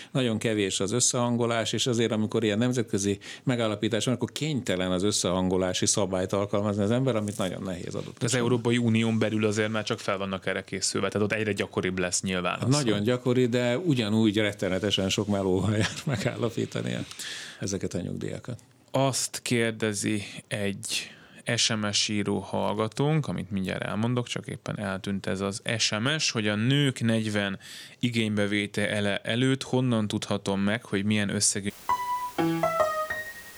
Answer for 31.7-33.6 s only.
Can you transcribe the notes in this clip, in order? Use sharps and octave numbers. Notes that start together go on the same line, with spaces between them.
B5
E3
E5
D#5
A#6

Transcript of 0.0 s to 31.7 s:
nagyon kevés az összehangolás, és azért, amikor ilyen nemzetközi megállapítás van, akkor kénytelen az összehangolási szabályt alkalmazni az ember, amit nagyon nehéz adott. Az Európai Unión belül azért már csak fel vannak erre készülve, tehát ott egyre gyakoribb lesz nyilván. Hát nagyon gyakori, de ugyanúgy rettenetesen sok melóval jár megállapítani ezeket a nyugdíjakat. Azt kérdezi egy SMS író hallgatónk, amit mindjárt elmondok, csak éppen eltűnt ez az SMS, hogy a nők 40 ele előtt honnan tudhatom meg, hogy milyen összegű